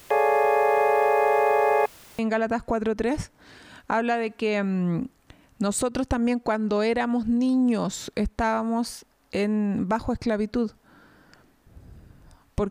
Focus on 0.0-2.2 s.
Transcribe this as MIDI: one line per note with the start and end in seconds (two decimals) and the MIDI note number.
0.10 1.85 68
0.10 1.85 69
0.10 1.85 73
0.10 1.85 74
0.10 1.85 77
0.10 1.85 80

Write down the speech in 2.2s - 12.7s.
en Gálatas 4.3 habla de que mm, nosotros también cuando éramos niños estábamos en bajo esclavitud. ¿Por